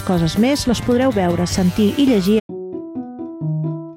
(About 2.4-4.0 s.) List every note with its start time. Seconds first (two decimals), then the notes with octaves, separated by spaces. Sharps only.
2.49 F#3
2.73 E4
2.95 B3
3.19 E4
3.41 D#3
3.64 E4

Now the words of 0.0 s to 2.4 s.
coses més les podreu veure, sentir i llegir